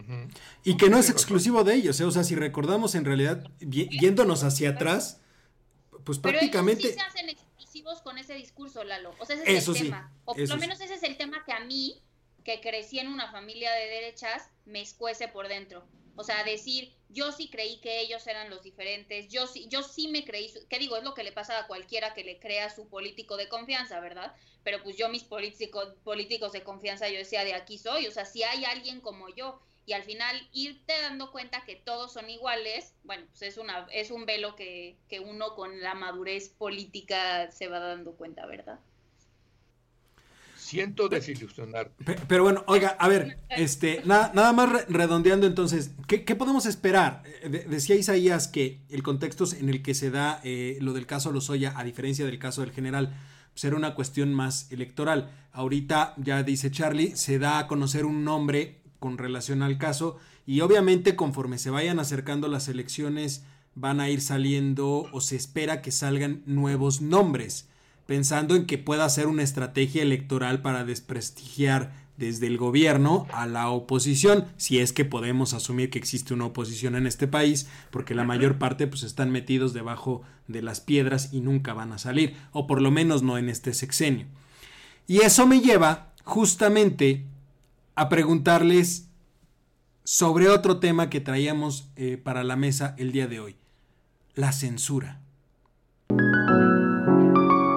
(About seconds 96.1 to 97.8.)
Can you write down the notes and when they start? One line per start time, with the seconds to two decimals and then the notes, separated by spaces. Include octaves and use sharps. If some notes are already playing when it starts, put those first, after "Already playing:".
Already playing: B2 G#3 D4
96.19 G#6
96.33 F#6
96.48 A2 F#3 B3 E6
97.06 C#3 F#3 C#4 E4
97.35 D6
97.50 C#6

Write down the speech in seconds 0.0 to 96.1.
Y que no es exclusivo de ellos, ¿eh? o sea, si recordamos en realidad, yéndonos hacia atrás, pues prácticamente... Pero ellos sí se hacen con ese discurso, Lalo. O sea, ese es el tema. O por lo menos ese es el tema que a mí, que crecí en una familia de derechas, me escuece por dentro. O sea, decir, yo sí creí que ellos eran los diferentes, yo sí, yo sí me creí, que digo, es lo que le pasa a cualquiera que le crea su político de confianza, ¿verdad? Pero pues yo mis políticos, políticos de confianza, yo decía, de aquí soy, o sea, si hay alguien como yo y al final irte dando cuenta que todos son iguales, bueno, pues es, una, es un velo que, uno con la madurez política se va dando cuenta, ¿verdad? Siento desilusionar. Pero, bueno, oiga, a ver, este, nada, nada más redondeando entonces, ¿qué, podemos esperar? Eh, decía Isaías que el contexto en el que se da eh, lo del caso Lozoya, a diferencia del caso del general, será una cuestión más electoral. Ahorita, ya dice Charlie, se da a conocer un nombre con relación al caso y obviamente conforme se vayan acercando las elecciones van a ir saliendo o se espera que salgan nuevos nombres, pensando en que pueda ser una estrategia electoral para desprestigiar desde el gobierno a la oposición, si es que podemos asumir que existe una oposición en este país, porque la mayor parte pues están metidos debajo de las piedras y nunca van a salir, o por lo menos no en este sexenio. Y eso me lleva justamente a preguntarles sobre otro tema que traíamos eh, para la mesa el día de hoy, la censura.